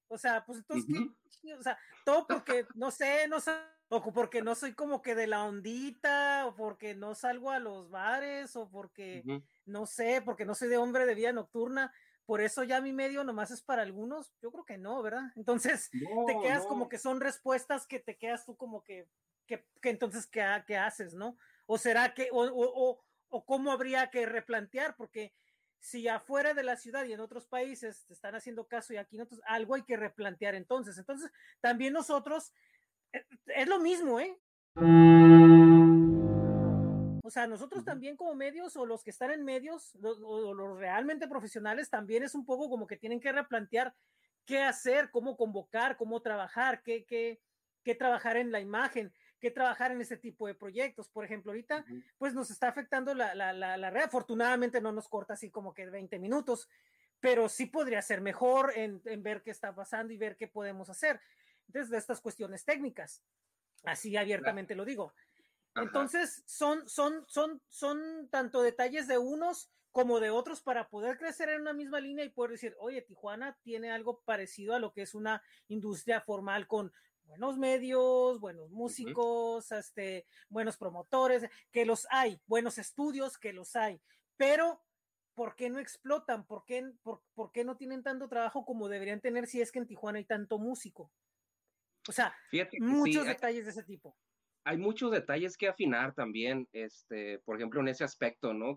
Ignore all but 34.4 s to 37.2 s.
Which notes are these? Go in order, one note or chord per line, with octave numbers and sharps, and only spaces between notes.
E3
G#1